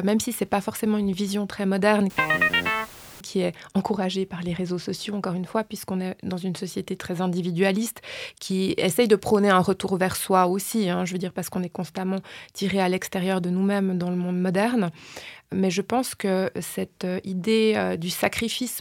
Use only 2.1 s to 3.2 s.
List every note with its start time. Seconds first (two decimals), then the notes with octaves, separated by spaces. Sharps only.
2.18 D#3 C5
2.30 D#5
2.34 F2
2.42 D#5
2.50 F2 A#4
2.66 A3 A4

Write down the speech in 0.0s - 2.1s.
même si c'est pas forcément une vision très moderne